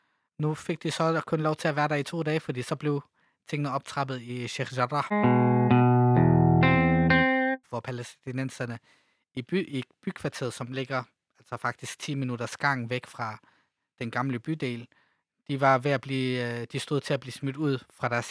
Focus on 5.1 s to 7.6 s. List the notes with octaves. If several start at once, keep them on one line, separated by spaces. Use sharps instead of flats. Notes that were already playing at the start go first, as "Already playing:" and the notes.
Already playing: G#3
B2
B2
E2
C4
C4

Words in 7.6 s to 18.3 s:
hvor palæstinenserne i, by, i bykvarteret, som ligger altså faktisk 10 minutters gang væk fra den gamle bydel, de var ved at blive, øh, de stod til at blive smidt ud fra deres